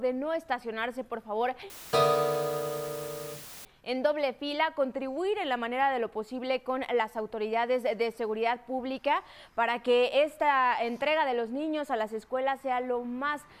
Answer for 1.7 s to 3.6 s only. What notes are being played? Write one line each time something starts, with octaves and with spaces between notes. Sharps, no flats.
D3 D#3 B3 D#4 E5 D#6